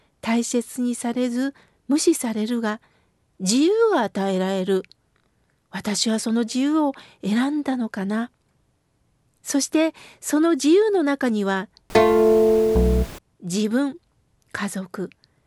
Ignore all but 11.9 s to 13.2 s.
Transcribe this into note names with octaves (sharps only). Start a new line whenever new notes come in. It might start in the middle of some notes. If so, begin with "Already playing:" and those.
A3 F4
B1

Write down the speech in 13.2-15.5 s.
自分、家族、